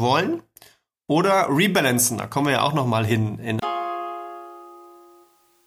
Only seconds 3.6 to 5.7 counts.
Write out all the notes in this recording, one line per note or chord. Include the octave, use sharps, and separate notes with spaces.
F4 G#4 C#5